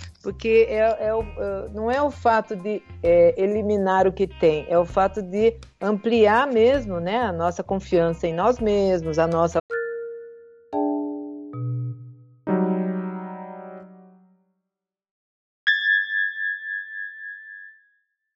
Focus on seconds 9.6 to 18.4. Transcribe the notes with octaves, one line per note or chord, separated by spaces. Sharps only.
A#4 F6 F#6 A6
D4 G#4 D5 E5 G5 A5
B2
F#3 G3 D#4
G#6 A6